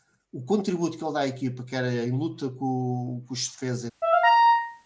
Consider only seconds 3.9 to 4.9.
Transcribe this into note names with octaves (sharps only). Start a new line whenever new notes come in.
E5
F5
A#5